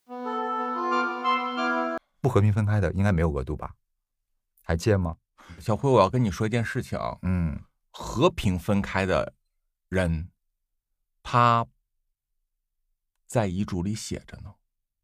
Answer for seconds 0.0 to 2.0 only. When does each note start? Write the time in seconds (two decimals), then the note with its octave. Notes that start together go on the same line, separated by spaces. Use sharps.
0.09 B3
0.26 A4
0.42 A4
0.58 B3
0.75 F4
0.91 B3 D6 F6
1.08 B3
1.24 B3 C6 E6
1.40 B3
1.57 E4 D6 F6
1.73 B3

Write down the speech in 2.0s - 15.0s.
不和平分开的应该没有额度吧？还借吗？小辉，我要跟你说一件事情。嗯，和平分开的人，他在遗嘱里写着呢。